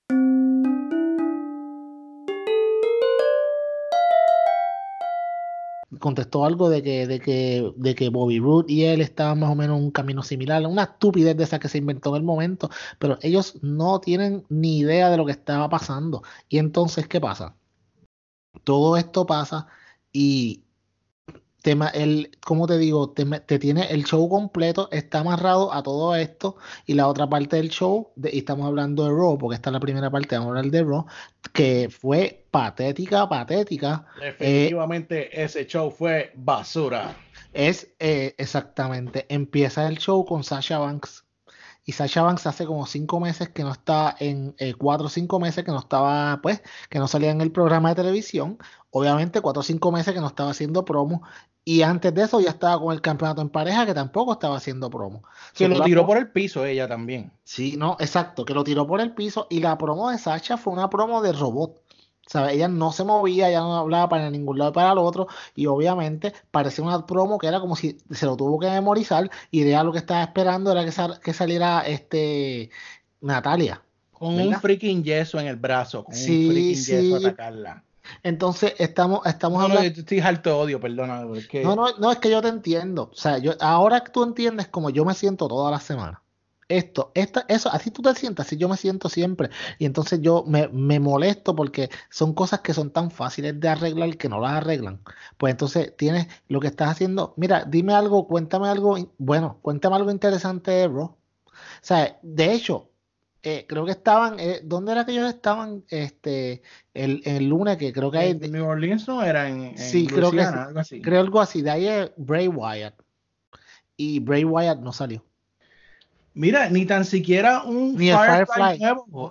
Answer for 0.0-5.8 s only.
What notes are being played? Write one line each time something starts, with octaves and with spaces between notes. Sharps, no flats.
C4
D4
E4
D4
G4
A4
A#4
C5
D5
F5
E5
F5
G5
F5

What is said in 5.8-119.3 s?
contestó algo de que, de que, de que Bobby Roode y él estaban más o menos en un camino similar, una estupidez de esa que se inventó en el momento, pero ellos no tienen ni idea de lo que estaba pasando. Y entonces, ¿qué pasa? Todo esto pasa y tema, el, como te digo, te, tiene el show completo, está amarrado a todo esto y la otra parte del show, y estamos hablando de Raw, porque esta es la primera parte, vamos a hablar de Raw, que fue patética, patética. Definitivamente ese show fue basura. Es eh, exactamente, empieza el show con Sasha Banks. Y Sasha Banks hace como cinco meses que no está en, eh, cuatro o cinco meses que no estaba, pues, que no salía en el programa de televisión. Obviamente, cuatro o cinco meses que no estaba haciendo promo. Y antes de eso ya estaba con el campeonato en pareja que tampoco estaba haciendo promo. Que lo tiró por el piso ella también. Sí, no, exacto, que lo tiró por el piso. Y la promo de Sacha fue una promo de robot. ¿Sabe? Ella no se movía, ella no hablaba para ningún lado y para el otro. Y obviamente parecía una promo que era como si se lo tuvo que memorizar. Y de lo que estaba esperando era que, que saliera este Natalia. Con un freaking yeso en el brazo. Con un freaking yeso a atacarla. Entonces, estamos, estamos no, hablando. No, estoy harto de odio, perdona. No, no, no, es que yo te entiendo. O sea, yo, ahora tú entiendes como yo me siento toda la semana. Esto, esta, eso, así tú te sientas, así yo me siento siempre. Y entonces yo me, me molesto porque son cosas que son tan fáciles de arreglar que no las arreglan. Pues entonces tienes lo que estás haciendo. Mira, dime algo, cuéntame algo, bueno, cuéntame algo interesante, bro. O sea, de hecho, eh, creo que estaban, eh, ¿dónde era que ellos estaban? Este, el, el lunes, que creo que hay. En New Orleans no era en. sí, creo que algo así. Creo algo así. De ahí es Bray Wyatt. Y Bray Wyatt no salió. Mira, ni tan siquiera un Firefly, nuevo.